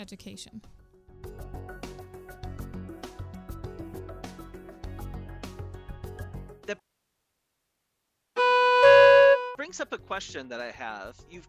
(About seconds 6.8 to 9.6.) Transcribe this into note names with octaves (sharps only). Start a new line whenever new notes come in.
B4
C#5